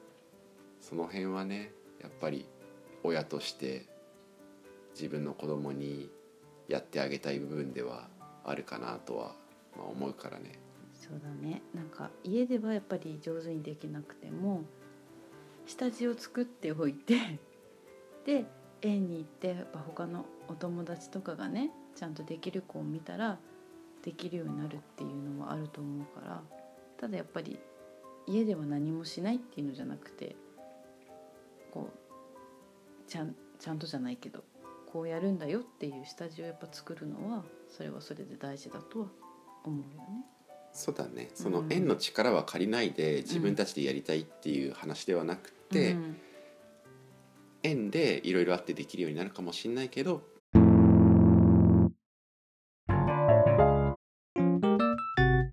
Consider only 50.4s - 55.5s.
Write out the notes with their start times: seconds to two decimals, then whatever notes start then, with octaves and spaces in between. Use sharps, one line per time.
50.55 F2 A2
52.89 F#1 G2 D3 A#3 C#4 F4
53.07 D3 D4 B4
53.28 A2 C#5 E5
53.46 A2 C#3
53.58 C#2 G#4 D#5 F5
54.36 F3 C#4 F4
54.63 G#3 G4 A#4
54.79 A#3 D5 E6
54.98 E6
55.17 G#1 C3 F#4 F#5 A6